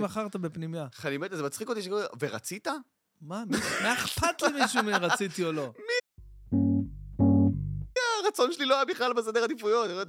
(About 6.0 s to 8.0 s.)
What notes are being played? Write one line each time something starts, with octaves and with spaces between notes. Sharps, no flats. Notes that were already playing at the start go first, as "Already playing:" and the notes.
G1
G2 G3 A#3 C#4
G1
G2 G3 A#3 C#4
G1